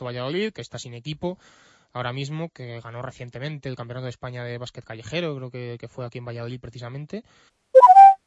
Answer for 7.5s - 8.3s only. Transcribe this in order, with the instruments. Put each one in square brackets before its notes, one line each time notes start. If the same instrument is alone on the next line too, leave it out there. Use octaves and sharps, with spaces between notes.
[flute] C5
B5
F#5
G5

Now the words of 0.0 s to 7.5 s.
Valladolid, que está sin equipo ahora mismo, que ganó recientemente el Campeonato de España de Básquet Callejero, creo que, que, fue aquí en Valladolid precisamente.